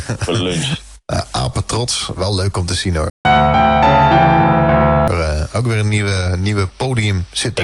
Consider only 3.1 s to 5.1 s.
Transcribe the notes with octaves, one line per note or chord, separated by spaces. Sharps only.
D2 F#5
D2 G5
C#3 A5
E3 G5
D2
D2